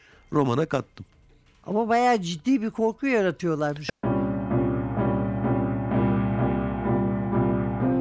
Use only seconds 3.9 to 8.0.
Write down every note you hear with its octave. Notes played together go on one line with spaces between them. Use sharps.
C2 A#2 G3 C#4
C2 A#2 G3 C#4
C2 A#2 G3 C#4
C2 A#2 G3 C#4
C2 A#2 G3
C2 A#2 G3
C2 A#2 G3
C2 A#2 G3
C3 F3 C4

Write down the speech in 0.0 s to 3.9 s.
romana kattım. Ama bayağı ciddi bir korku yaratıyorlarmış.